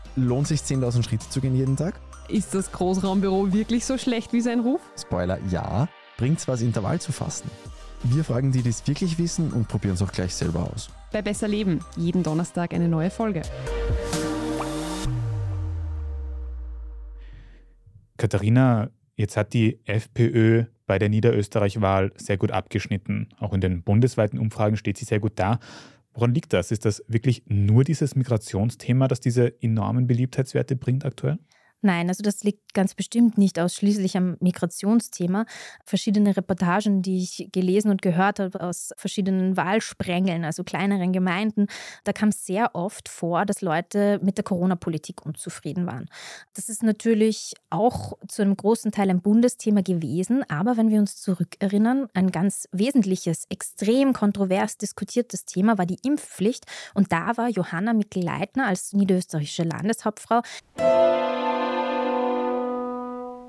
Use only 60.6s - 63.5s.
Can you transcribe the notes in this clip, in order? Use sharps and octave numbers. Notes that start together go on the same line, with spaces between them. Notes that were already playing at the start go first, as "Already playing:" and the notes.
B3 D4 F4 C5 E5